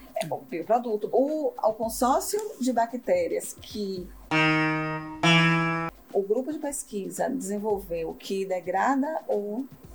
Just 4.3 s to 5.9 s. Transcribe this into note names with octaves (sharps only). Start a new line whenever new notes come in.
D#3
E3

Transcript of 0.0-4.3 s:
É, o bioproduto. O, o consórcio de bactérias que